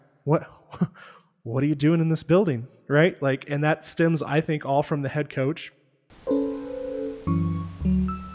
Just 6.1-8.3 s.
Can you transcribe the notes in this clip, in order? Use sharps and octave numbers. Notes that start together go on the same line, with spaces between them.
C#4 A4 B4 C5
F#2 E3 C#4 C#6
D2 F#3
E6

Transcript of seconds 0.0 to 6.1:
what what are you doing in this building, right? Like, and that stems, I think, all from the head coach